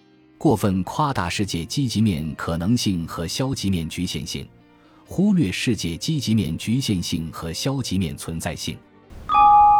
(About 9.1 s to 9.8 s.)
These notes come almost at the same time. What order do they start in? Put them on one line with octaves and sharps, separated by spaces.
D#6 D6 G#5